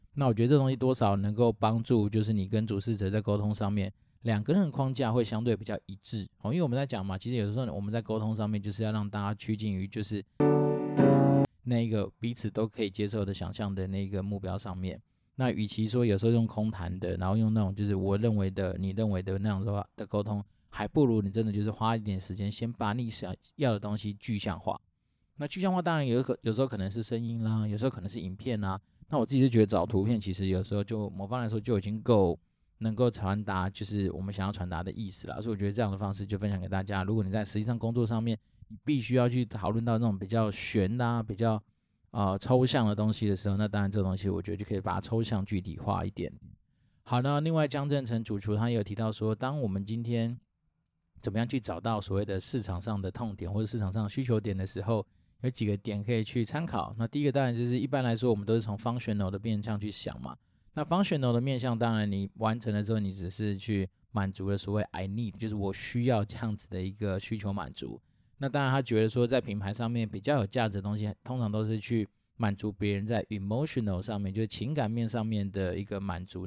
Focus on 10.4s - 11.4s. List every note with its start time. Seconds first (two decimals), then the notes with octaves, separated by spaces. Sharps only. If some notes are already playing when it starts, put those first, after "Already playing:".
Already playing: D3 F#3 B3 D4 A4
10.97 G2 C#3 E3 G3 B3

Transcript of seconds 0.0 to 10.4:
那我觉得这东西多少能够帮助，就是你跟主事者在沟通上面，两个人的框架会相对比较一致哦。因为我们在讲嘛，其实有的时候我们在沟通上面就是要让大家趋近于就是